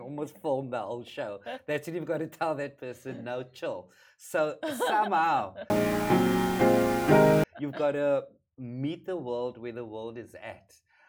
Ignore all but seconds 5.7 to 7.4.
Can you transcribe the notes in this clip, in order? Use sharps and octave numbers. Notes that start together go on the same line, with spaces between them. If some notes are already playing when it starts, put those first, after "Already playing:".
Already playing: A#1 A#2 G#3 D#4 G#4
A#2 F#3 C4
A#2 G#3 C4 F4 C5
C3 D#3 G#3 D#4 A#4